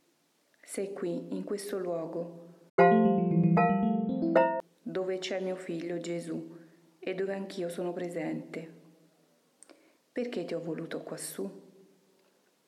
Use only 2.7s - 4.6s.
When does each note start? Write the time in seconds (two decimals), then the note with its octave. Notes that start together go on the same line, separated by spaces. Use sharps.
2.78 F3 G4 C5 F5 A5 C6
2.91 A3
3.05 G3
3.18 F3
3.31 E3
3.44 E3
3.57 F3 A#4 F5 A5
3.69 G3
3.83 A3
4.09 C4
4.22 E4
4.36 C5 E5 A#5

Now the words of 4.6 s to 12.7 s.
dove c'è mio figlio Gesù e dove anch'io sono presente. Perché ti ho voluto quassù?